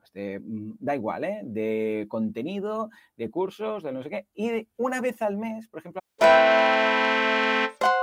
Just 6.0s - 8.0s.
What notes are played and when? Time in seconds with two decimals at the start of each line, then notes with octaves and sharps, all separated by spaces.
6.21 A3 C4 E4 B4 E5 G5
7.81 C5 F#5 C6